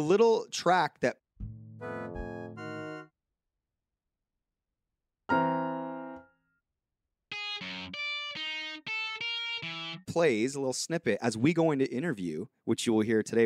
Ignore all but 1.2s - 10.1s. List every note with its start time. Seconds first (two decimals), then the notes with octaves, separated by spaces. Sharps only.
1.40 A2 D#3
1.81 F2 A3 B3 B4
2.15 A2 D3 G#5
2.57 D#3 F#4 C6 F6
5.29 E3 C4 A#5 F6
7.32 G#4
7.61 F#2
7.94 D5
8.36 D#4
8.88 A4
9.21 A#4
9.63 E3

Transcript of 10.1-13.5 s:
plays, a little snippet, as we go into interview, which you will hear today